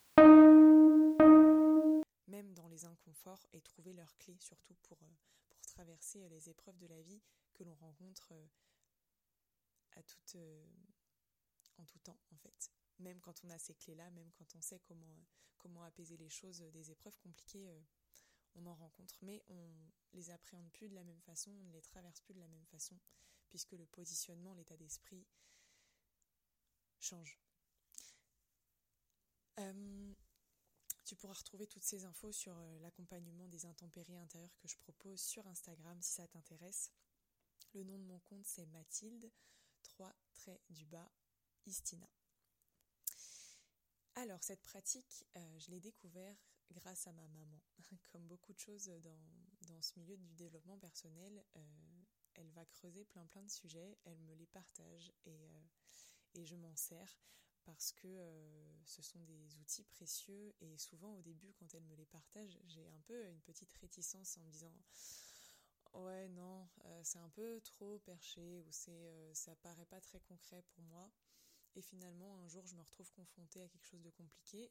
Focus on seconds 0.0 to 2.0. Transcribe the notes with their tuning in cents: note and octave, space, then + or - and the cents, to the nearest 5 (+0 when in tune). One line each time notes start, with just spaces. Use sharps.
D#4 -5
D#4 +0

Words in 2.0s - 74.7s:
même dans les inconforts, et trouver leurs clés surtout pour, euh, pour traverser les épreuves de la vie que l'on rencontre euh, à toute, euh, en tout temps en fait. Même quand on a ces clés-là, même quand on sait comment, comment apaiser les choses, des épreuves compliquées on en rencontre, mais on les appréhende plus de la même façon, on ne les traverse plus de la même façon, puisque le positionnement, l'état d'esprit change. Euh, tu pourras retrouver toutes ces infos sur euh, l'accompagnement des intempéries intérieures que je propose sur Instagram si ça t'intéresse. Le nom de mon compte c'est Mathilde, 3 traits du bas, Istina. Alors cette pratique, euh, je l'ai découvert grâce à ma maman. Comme beaucoup de choses dans, ce milieu du développement personnel, euh, elle va creuser plein plein de sujets, elle me les partage et, euh, et je m'en sers parce que euh, ce sont des outils précieux et souvent au début quand elle me les partage, j'ai un peu une petite réticence en me disant ouais non, c'est un peu trop perché ou c'est ça paraît pas très concret pour moi. Et finalement, un jour, je me retrouve confrontée à quelque chose de compliqué.